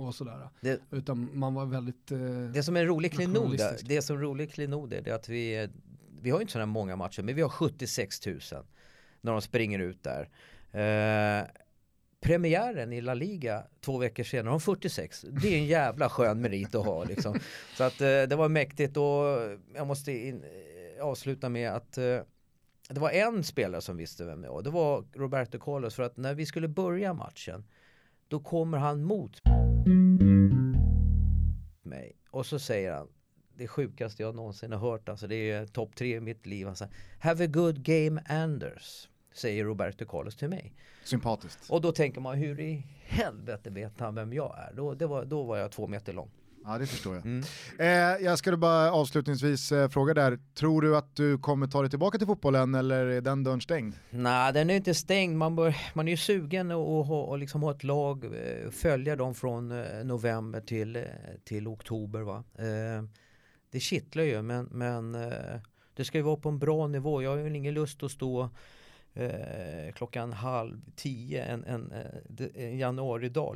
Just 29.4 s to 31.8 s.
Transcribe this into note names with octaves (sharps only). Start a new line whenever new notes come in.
A#1
F#3
G2
C3
D#1